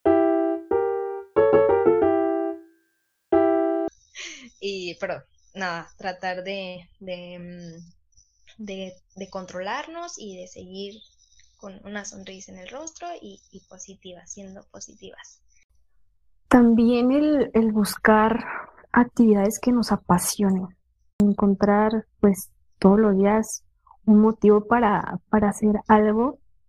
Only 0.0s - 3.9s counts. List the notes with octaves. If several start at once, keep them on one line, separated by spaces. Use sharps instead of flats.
E4 G4
G4 A#4
A4 C#5
A4 C#5
G4 A#4
F4 A4
E4 G4
E4 G4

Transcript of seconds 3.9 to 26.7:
y, pero nada, tratar de, de mm, de, controlarnos y de seguir con una sonrisa en el rostro y, positivas, siendo positivas. También el, el, buscar actividades que nos apasionen, encontrar pues todos los días un motivo para, para hacer algo